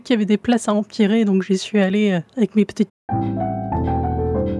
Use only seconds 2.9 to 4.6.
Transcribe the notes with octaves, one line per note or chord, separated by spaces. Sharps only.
A1 A2 G3 C4 G5
E5
F#5
E1 E2 B2 A3 C4 A5
G5
F#5
A4
G2 E3 G3 C5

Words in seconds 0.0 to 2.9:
qu'il y avait des places à empirer, donc j'y suis allée euh, avec mes petites